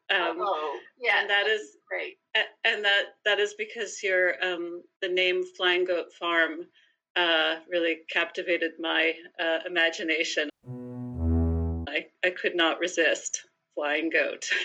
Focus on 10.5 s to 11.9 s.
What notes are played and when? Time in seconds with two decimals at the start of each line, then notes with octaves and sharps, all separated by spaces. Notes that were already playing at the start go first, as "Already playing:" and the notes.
10.65 B2
11.18 E2